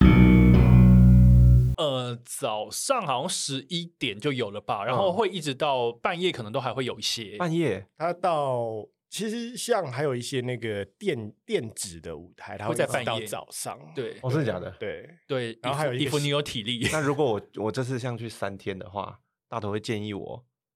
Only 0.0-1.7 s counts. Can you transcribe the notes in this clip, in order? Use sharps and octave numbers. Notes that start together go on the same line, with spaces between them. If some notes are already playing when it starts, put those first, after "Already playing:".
B1 A#2
B1 F#3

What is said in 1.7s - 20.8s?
呃，早上好像十一点就有了吧，然后会一直到半夜，可能都还会有一些。半夜，他到。其实像还有一些那个电电子的舞台，它会在半夜到早上。对，哦，真的假的？对对。然后还有衣服，你有体力。那如果我我这次像去三天的话，大头会建议我